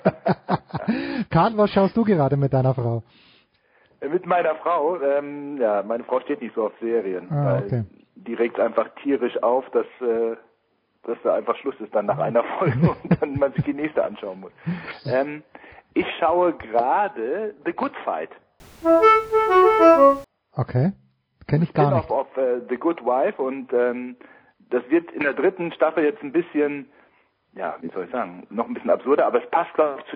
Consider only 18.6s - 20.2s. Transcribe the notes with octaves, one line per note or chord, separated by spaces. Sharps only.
E4
A4
A4
F#4
A4
E4
C#4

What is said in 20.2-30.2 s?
Okay. Kenne ich gar nicht. auf äh, The Good Wife und ähm, das wird in der dritten Staffel jetzt ein bisschen, ja, wie soll ich sagen, noch ein bisschen absurder, aber es passt, glaube ich, zu